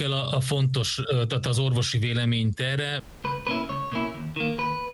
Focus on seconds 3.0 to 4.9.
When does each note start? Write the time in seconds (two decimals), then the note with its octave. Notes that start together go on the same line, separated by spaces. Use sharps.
3.24 C#2 B4
3.47 B2 A#3 C#4 E4 B4
3.69 C#2 C#5
3.92 B2 A#3 C#4 E4
4.14 D#2
4.36 D#3 A#3
4.58 D#2 B4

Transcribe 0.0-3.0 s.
el a, a fontos, tehát az orvosi véleményt erre,